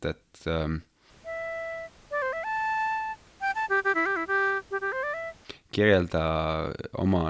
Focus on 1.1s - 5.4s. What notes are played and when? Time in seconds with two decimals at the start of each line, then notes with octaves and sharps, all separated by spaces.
1.25 E5
2.11 D5
2.22 C5
2.33 E5
2.44 A5
3.41 G5
3.55 A5
3.70 G4
3.84 G4
3.95 E4
4.06 G4
4.16 E4
4.27 G4
4.71 G4
4.81 G4
4.92 C5
5.03 D5
5.14 E5